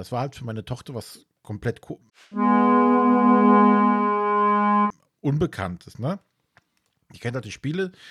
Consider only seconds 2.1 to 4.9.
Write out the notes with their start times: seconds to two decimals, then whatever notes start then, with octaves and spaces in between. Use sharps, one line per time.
2.34 G#3 B3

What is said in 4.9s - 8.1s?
Unbekanntes, ne? Die kennt halt die Spiele,